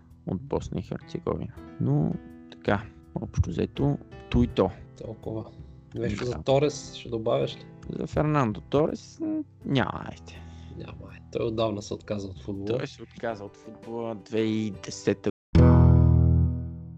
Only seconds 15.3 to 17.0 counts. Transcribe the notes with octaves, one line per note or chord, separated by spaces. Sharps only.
E2 B2